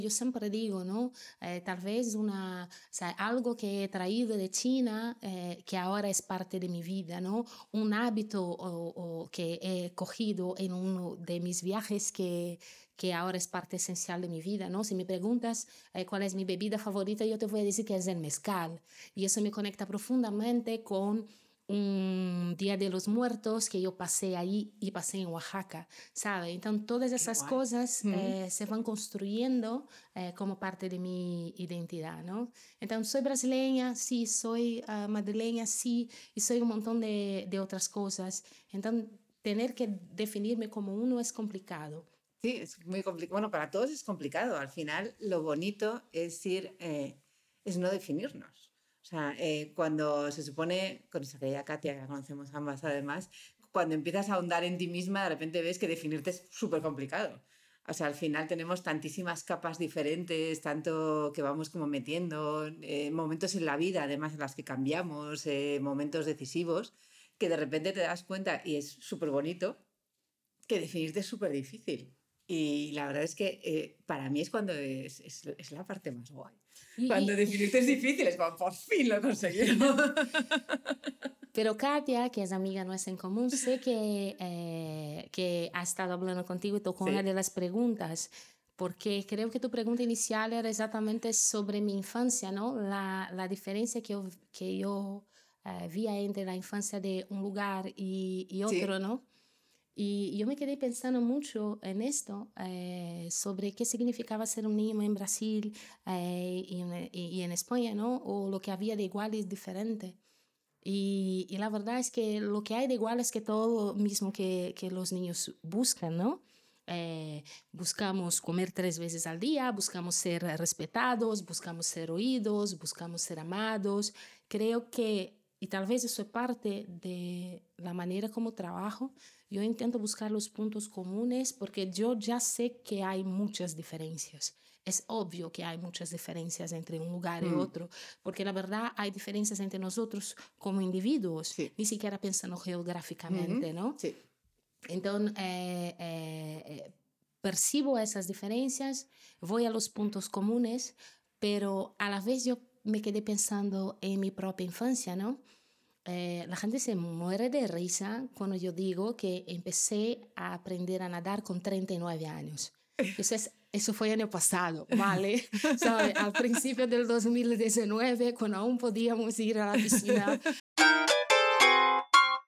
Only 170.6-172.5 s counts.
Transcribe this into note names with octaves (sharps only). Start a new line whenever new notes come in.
D#4 E4 A#4 G5
A4 B4 D5 G#5
G#4 A4 C5 D5
C4 F#4 G#4 B4
C4 C#6 F6